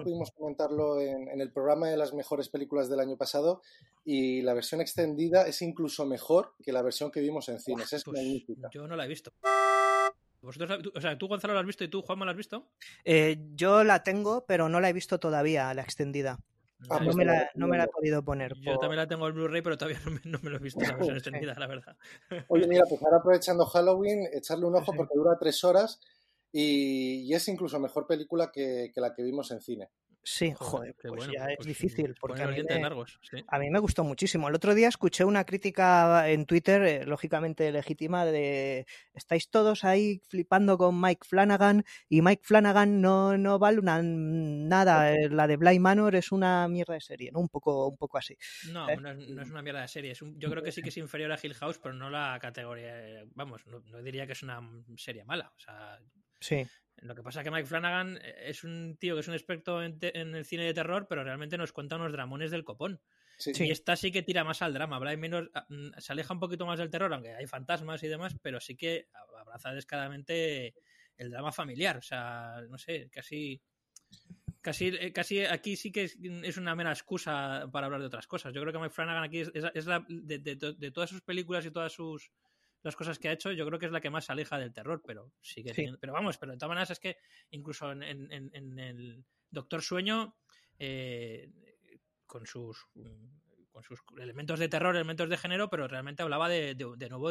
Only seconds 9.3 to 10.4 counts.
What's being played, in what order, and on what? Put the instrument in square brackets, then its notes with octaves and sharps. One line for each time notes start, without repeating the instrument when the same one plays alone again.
[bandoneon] G4 E5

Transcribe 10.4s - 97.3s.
¿Vosotros la- tú- o sea, tú, Gonzalo, la has visto y tú, Juanma, la has visto? Eh, yo la tengo, pero no la he visto todavía, la extendida. Ah, no, pues me la no me la he podido poner. Yo por- también la tengo en Blu-ray, pero todavía no me, no me lo he visto la versión extendida, la verdad. Oye, mira, pues ahora aprovechando Halloween, echarle un ojo porque dura tres horas y, y es incluso mejor película que, que la que vimos en cine. Sí, Joder, pues bueno, ya es pues, difícil. Porque a mí, me, largos, sí. a mí me gustó muchísimo. El otro día escuché una crítica en Twitter, eh, lógicamente legítima, de estáis todos ahí flipando con Mike Flanagan y Mike Flanagan no, no vale una, nada. Eh, La de Bly Manor es una mierda de serie, ¿no? Un poco, un poco así. No, ¿Eh? no es, no es una mierda de serie. Es un- yo creo que sí que es inferior a Hill House, pero no la categoría. Vamos, no, no diría que es una serie mala. O sea, Sí. lo que pasa es que Mike Flanagan es un tío que es un experto en, te- en el cine de terror, pero realmente nos cuenta unos dramones del copón. Sí. Y esta sí que tira más al drama. Ah, mm, se aleja un poquito más del terror, aunque hay fantasmas y demás, pero sí que abraza descaradamente el drama familiar. O sea, no sé, casi. Casi, eh, casi aquí sí que es, es una mera excusa para hablar de otras cosas. Yo creo que Mike Flanagan aquí es, es- es la, de, de- de todas sus películas y todas sus las cosas que ha hecho, yo creo que es la que más se aleja del terror, pero sí que Sí. pero vamos, pero de todas maneras es que incluso en, en- en- en el Doctor Sueño, eh, con sus con sus elementos de terror, elementos de género, pero realmente hablaba de, de- de nuevo